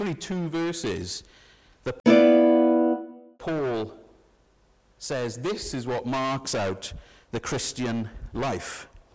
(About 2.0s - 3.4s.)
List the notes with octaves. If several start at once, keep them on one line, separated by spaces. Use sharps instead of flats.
B3 E4 F4 D5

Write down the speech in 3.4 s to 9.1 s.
Paul says this is what marks out the Christian life.